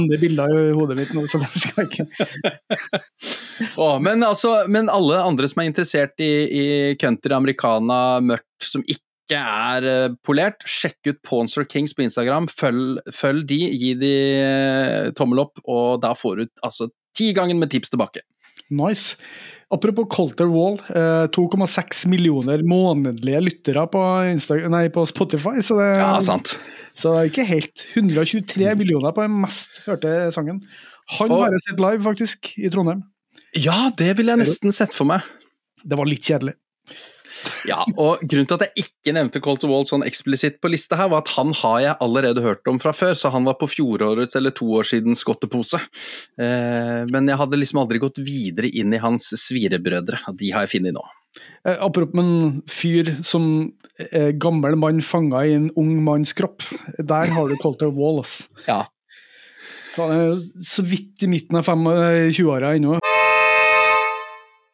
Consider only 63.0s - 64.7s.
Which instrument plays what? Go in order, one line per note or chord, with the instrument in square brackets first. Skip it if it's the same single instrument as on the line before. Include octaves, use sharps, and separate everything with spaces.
[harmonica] A4 C5 D#5